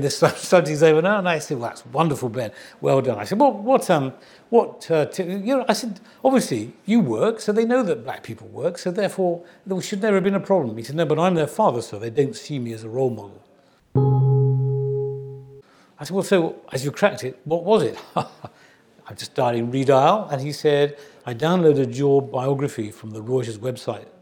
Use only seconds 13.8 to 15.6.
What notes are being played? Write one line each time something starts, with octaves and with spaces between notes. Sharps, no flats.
C3 G#4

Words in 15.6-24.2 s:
I said, "Well, so as you cracked it, what was it?" I just dialing redial, and he said, "I downloaded your biography from the Reuters website,